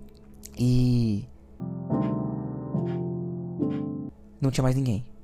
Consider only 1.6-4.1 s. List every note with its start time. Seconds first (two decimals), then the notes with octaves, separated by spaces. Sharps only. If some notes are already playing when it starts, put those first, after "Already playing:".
Already playing: F2 C3 G3
1.90 D2 C3 D#3 G3 C4
2.74 F2 C3 F3
3.58 G2 D3 A3 C4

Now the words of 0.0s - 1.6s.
e